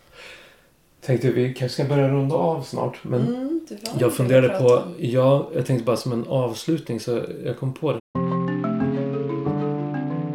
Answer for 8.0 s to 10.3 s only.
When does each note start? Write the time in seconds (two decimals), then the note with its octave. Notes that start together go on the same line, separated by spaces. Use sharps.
8.15 C3 F3
8.32 F3
8.48 D4
8.64 A3
8.80 C#3 C4
8.97 C#5
9.13 A4
9.29 E4
9.45 D3 G3
9.61 A4
9.78 F4
9.94 C4
10.10 E3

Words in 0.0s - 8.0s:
Tänkte vi kanske ska börja runda av snart. Men mm, jag funderade på, ja, jag tänkte bara som en avslutning så jag kom på det